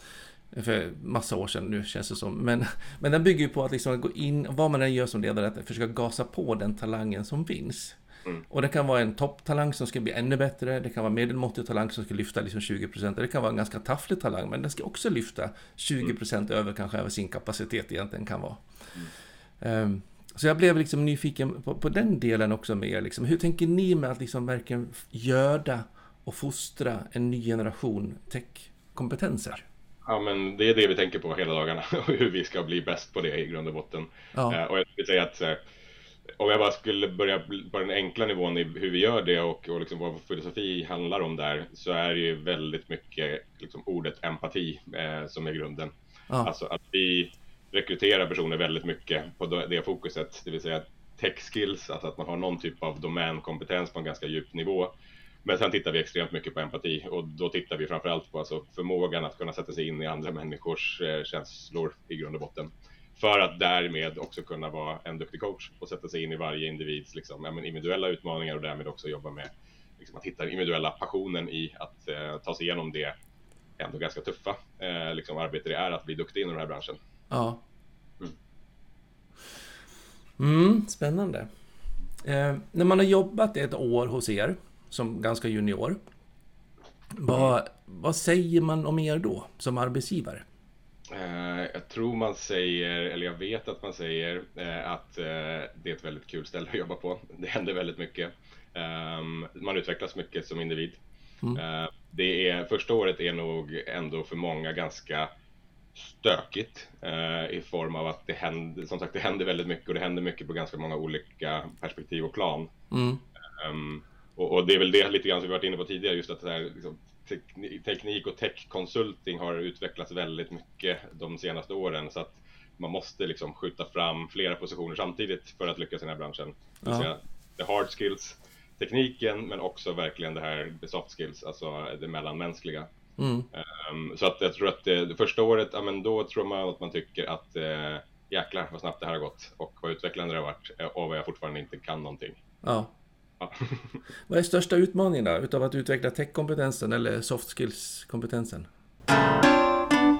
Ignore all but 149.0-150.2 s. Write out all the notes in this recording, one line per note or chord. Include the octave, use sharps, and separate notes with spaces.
A#2 C#3 F3 G3 A3
C4 D4 F4 C#5
B3 D4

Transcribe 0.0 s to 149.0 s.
För massa år sedan nu känns det som. Men, men den bygger ju på att liksom gå in, vad man än gör som ledare, att försöka gasa på den talangen som finns. Mm. Och det kan vara en topptalang som ska bli ännu bättre. Det kan vara medelmåttig talang som ska lyfta liksom 20%. Det kan vara en ganska tafflig talang, men den ska också lyfta 20% mm. över kanske över sin kapacitet egentligen kan vara. Mm. Um, så jag blev liksom nyfiken på, på den delen också med er. Liksom. Hur tänker ni med att liksom verkligen göda och fostra en ny generation tech-kompetenser? Ja, men det är det vi tänker på hela dagarna och hur vi ska bli bäst på det i grund och botten. Ja. Eh, och jag vill säga att eh, om jag bara skulle börja på den enkla nivån i hur vi gör det och, och liksom vad vår filosofi handlar om där så är det ju väldigt mycket liksom ordet empati eh, som är grunden. Ja. Alltså att vi rekrytera personer väldigt mycket på det fokuset, det vill säga tech skills, alltså att man har någon typ av domänkompetens på en ganska djup nivå. Men sen tittar vi extremt mycket på empati och då tittar vi framförallt på alltså förmågan att kunna sätta sig in i andra människors eh, känslor i grund och botten. För att därmed också kunna vara en duktig coach och sätta sig in i varje individs liksom, ja, individuella utmaningar och därmed också jobba med liksom, att hitta den individuella passionen i att eh, ta sig igenom det ändå ganska tuffa eh, liksom, arbete det är att bli duktig inom den här branschen. Ja. Mm. Mm, spännande. Eh, när man har jobbat ett år hos er som ganska junior. Vad, vad säger man om er då som arbetsgivare? Uh, jag tror man säger, eller jag vet att man säger uh, att uh, det är ett väldigt kul ställe att jobba på. Det händer väldigt mycket. Um, man utvecklas mycket som individ. Mm. det är, första året är nog ändå för många ganska stökigt i form av att det händer, som sagt, det händer väldigt mycket och det händer mycket på ganska många olika perspektiv och plan. Mm. Um, och, och, det är väl det lite grann som vi varit inne på tidigare, just att här, liksom, teknik och tech-konsulting har utvecklats väldigt mycket de senaste åren. Så att man måste liksom skjuta fram flera positioner samtidigt för att lyckas i den här branschen. Det vill säga, the hard skills, tekniken, men också verkligen det här the soft skills, alltså det mellanmänskliga. Mm. Um, så att jag tror att det, det första året, ja, men då tror man att man tycker att uh, jäklar vad snabbt det här har gått och vad utvecklande det har varit eh, och vad jag fortfarande inte kan någonting. Ja. Vad är största utmaningen då, utav att utveckla tech-kompetensen eller soft skills-kompetensen?